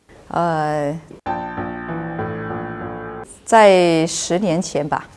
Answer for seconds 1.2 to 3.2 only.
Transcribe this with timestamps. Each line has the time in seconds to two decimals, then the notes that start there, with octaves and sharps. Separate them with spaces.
1.26 A#1 G5 A5
1.57 A#1
1.88 E3
2.19 A2
2.50 A#1
2.81 A#1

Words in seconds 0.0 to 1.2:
呃，